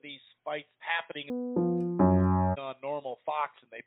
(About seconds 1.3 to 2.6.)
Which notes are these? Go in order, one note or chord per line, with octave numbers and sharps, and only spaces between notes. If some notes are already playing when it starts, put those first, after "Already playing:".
Already playing: B3
F3
F#2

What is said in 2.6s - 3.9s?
on normal Fox and they